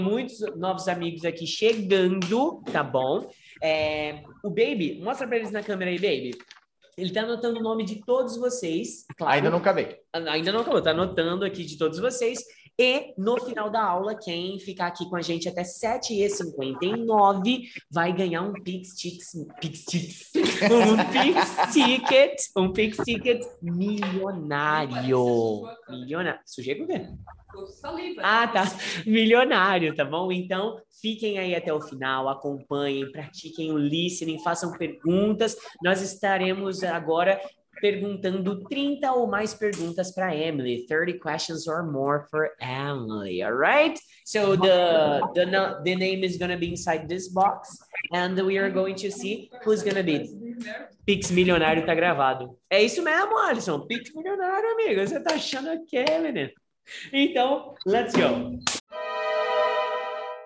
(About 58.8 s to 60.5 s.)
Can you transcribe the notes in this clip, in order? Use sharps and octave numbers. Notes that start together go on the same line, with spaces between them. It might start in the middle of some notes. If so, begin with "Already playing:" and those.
A4 B4 D#5 E5 G5 B5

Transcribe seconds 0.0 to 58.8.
muitos novos amigos aqui chegando, tá bom? É, o Baby, mostra para eles na câmera aí, Baby. Ele tá anotando o nome de todos vocês. Claro. Ainda não acabei. Ainda não acabou, tá anotando aqui de todos vocês. E no final da aula, quem ficar aqui com a gente até 7h59 vai ganhar um Pix um Pix Ticket, um Pix Ticket milionário. Milionário. Sujei com o quê? Ah, tá. Milionário, tá bom? Então, fiquem aí até o final, acompanhem, pratiquem o listening, façam perguntas. Nós estaremos agora perguntando 30 ou mais perguntas para Emily, 30 questions or more for Emily, all right? So the the the name is going to be inside this box and we are going to see who's going to be. Pix milionário tá gravado. É isso mesmo, Alisson. Pix milionário, amigo. Você tá achando que menino? Então, let's go.